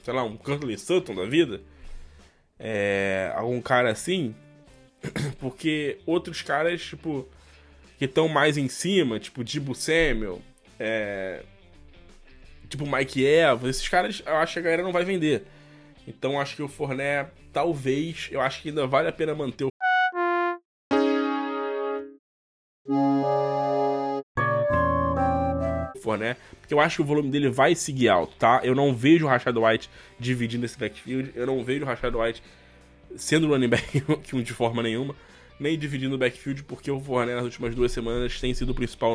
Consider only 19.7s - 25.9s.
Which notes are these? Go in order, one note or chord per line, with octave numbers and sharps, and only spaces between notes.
F#5
F4
C#4 D#4 G#4
C#3 C#4 G#4
D5
A#2 C#3 C#5 D5
E2 A#2 C#4 C6
C4 G5
E5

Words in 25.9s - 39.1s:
Forné, porque eu acho que o volume dele vai seguir alto, tá? Eu não vejo o Rashad White dividindo esse backfield, eu não vejo o Rashad White sendo running back de forma nenhuma, nem dividindo o backfield, porque o Forné nas últimas duas semanas tem sido o principal